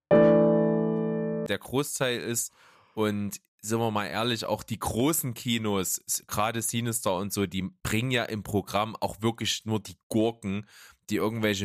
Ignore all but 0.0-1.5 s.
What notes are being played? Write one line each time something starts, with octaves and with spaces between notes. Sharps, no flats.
E3 A3 D4 D5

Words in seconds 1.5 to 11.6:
der Großteil ist. Und sind wir mal ehrlich, auch die großen Kinos, gerade Sinister und so, die bringen ja im Programm auch wirklich nur die Gurken, die irgendwelche